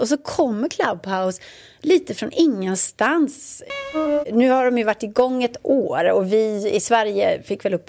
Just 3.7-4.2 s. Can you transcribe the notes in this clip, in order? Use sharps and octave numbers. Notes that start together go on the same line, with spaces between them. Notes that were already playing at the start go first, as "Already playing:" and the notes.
Already playing: C#5
D#4
D4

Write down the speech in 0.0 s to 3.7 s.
Och så kommer Clubhouse lite från ingenstans.